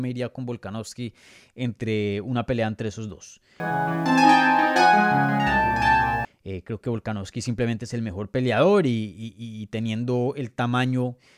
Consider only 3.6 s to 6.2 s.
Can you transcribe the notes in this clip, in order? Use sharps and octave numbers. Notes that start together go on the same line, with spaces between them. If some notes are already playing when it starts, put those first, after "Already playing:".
Already playing: E3 G#3 F#5 G#5
C#3
E3
C4 A5
G#5
D#4
G5 A5
C4
D#4
F3 F#5 G#5
G#3
C#3
G#3
A#5
C2 G5 A5
A#2
G#5
C2 G5 A5
A#2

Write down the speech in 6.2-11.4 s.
Eh, creo que Volkanovski simplemente es el mejor peleador y, teniendo el tamaño